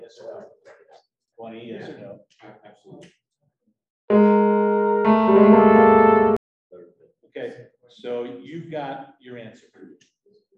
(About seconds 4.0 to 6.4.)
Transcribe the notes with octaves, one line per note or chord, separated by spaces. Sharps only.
G#3 A#4
A3
G3
G#3
A3
A#3 A4
A#3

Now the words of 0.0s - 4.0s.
yes or no? Twenty, yes or no? Absolutely.